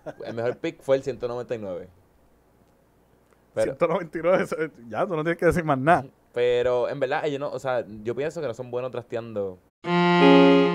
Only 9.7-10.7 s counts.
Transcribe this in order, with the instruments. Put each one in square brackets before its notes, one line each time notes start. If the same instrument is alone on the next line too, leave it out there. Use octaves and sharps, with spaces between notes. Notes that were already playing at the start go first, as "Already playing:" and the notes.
[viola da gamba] F3
[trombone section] C#4 [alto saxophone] G#4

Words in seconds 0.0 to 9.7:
El mejor pick fue el 199. Pero, 199, eso- ya, tú no tienes que decir más nada. pero en verdad, ellos no, o sea, yo pienso que no son buenos drafteando.